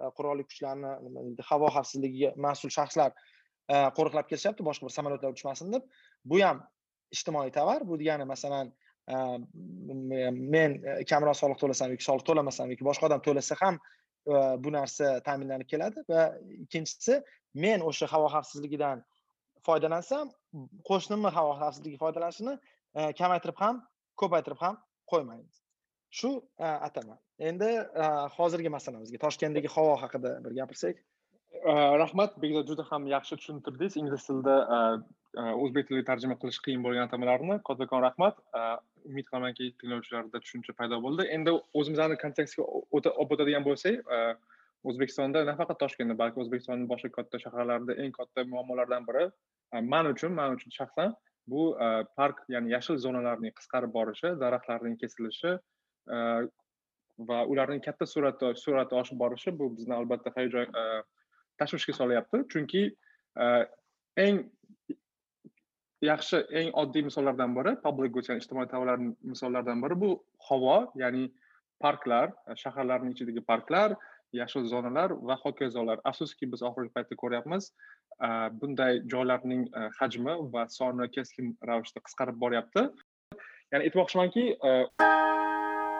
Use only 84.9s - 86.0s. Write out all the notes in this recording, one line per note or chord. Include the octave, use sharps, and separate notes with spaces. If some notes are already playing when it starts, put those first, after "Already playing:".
D#4 G#4 G5 G#5